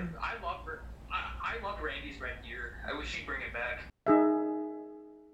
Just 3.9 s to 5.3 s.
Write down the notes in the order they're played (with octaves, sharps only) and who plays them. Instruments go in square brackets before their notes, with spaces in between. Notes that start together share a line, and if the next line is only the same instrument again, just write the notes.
[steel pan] D#4 G#4 E5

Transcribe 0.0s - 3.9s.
I love her. I, I loved Randy's red gear. I wish she'd bring it back.